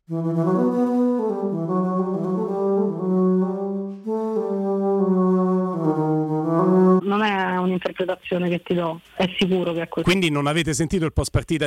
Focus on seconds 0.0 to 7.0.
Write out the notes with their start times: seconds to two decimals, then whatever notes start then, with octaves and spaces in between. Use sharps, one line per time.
0.08 E3
0.24 E3
0.35 E3
0.45 F#3
0.56 B3
0.72 B3
0.88 B3
1.19 A3
1.30 G3
1.51 E3
1.67 F#3
1.83 F#3
1.99 G3
2.14 E3
2.24 F#3
2.36 A3
2.46 G3
2.78 A3
2.88 E3
2.99 F#3
3.42 G3
4.04 A3
4.36 G3
5.00 F#3
5.63 F#3
5.74 E3
5.85 D#3
5.95 D#3
6.27 D#3
6.42 E3
6.59 F#3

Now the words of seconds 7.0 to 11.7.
non è un'interpretazione che ti do, è sicuro che è così. Quindi non avete sentito il post partita